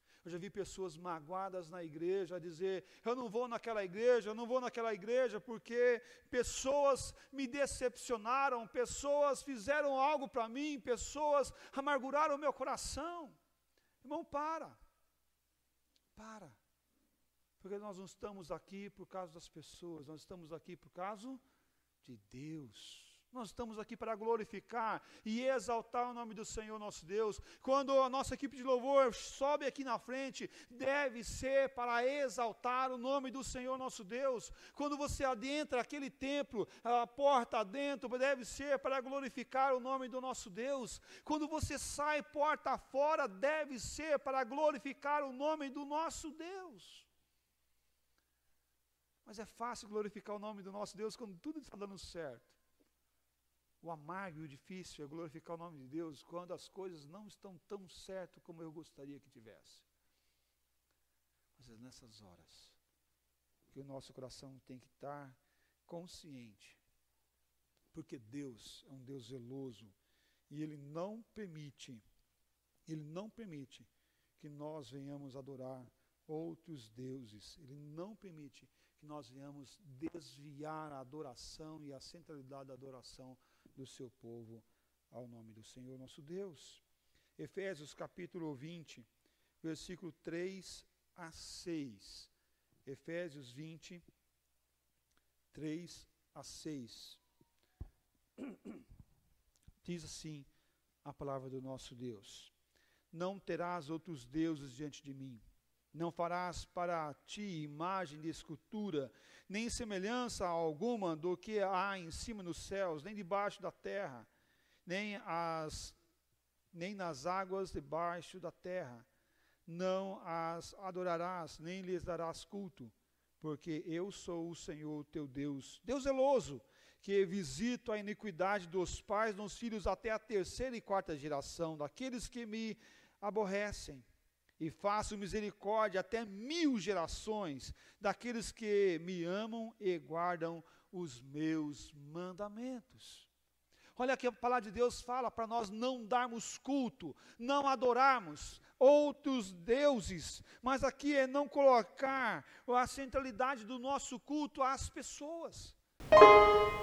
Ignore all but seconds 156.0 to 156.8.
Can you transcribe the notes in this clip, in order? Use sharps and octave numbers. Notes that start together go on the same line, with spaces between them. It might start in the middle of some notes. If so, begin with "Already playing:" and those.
G#4 D#5 C6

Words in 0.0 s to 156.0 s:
Eu já vi pessoas magoadas na igreja dizer: Eu não vou naquela igreja, eu não vou naquela igreja porque pessoas me decepcionaram, pessoas fizeram algo para mim, pessoas amarguraram o meu coração. Irmão, para. Para. Porque nós não estamos aqui por causa das pessoas, nós estamos aqui por causa de Deus. Nós estamos aqui para glorificar e exaltar o nome do Senhor nosso Deus. Quando a nossa equipe de louvor sobe aqui na frente, deve ser para exaltar o nome do Senhor nosso Deus. Quando você adentra aquele templo, a porta adentro, deve ser para glorificar o nome do nosso Deus. Quando você sai porta fora, deve ser para glorificar o nome do nosso Deus. Mas é fácil glorificar o nome do nosso Deus quando tudo está dando certo. O amargo e o difícil é glorificar o nome de Deus quando as coisas não estão tão certo como eu gostaria que tivesse. Mas é nessas horas que o nosso coração tem que estar consciente, porque Deus é um Deus zeloso e Ele não permite, Ele não permite que nós venhamos adorar outros deuses. Ele não permite que nós venhamos desviar a adoração e a centralidade da adoração do seu povo ao nome do Senhor nosso Deus. Efésios capítulo 20, versículo 3 a 6. Efésios 20, 3 a 6. Diz assim a palavra do nosso Deus: Não terás outros deuses diante de mim. Não farás para ti imagem de escultura, nem semelhança alguma do que há em cima nos céus, nem debaixo da terra, nem, as, nem nas águas debaixo da terra. Não as adorarás, nem lhes darás culto, porque eu sou o Senhor teu Deus, Deus zeloso, que visito a iniquidade dos pais nos filhos até a terceira e quarta geração, daqueles que me aborrecem e faço misericórdia até mil gerações daqueles que me amam e guardam os meus mandamentos. Olha que a palavra de Deus fala para nós não darmos culto, não adorarmos outros deuses, mas aqui é não colocar a centralidade do nosso culto às pessoas,